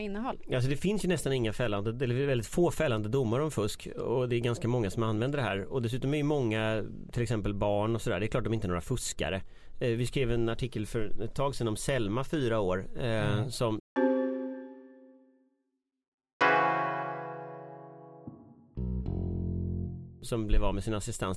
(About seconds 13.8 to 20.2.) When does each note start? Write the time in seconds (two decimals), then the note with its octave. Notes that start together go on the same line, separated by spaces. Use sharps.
13.96 C4 C#4 F#4 G4 C5
16.41 C#3 E3 C#4 F#4 B4 C5
18.77 B1
19.06 F1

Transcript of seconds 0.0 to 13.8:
innehåll. Alltså det finns ju nästan inga fällande, eller väldigt få fällande domar om fusk och det är ganska många som använder det här och dessutom är ju många till exempel barn och sådär, det är klart de inte är några fuskare. Eh, vi skrev en artikel för ett tag sedan om Selma fyra år eh, som,